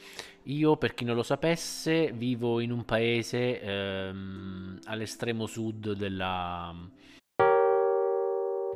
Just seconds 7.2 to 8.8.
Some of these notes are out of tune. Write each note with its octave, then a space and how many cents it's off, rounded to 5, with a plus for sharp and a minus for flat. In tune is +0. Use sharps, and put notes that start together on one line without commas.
G4 -15 A#4 +0 C#5 +0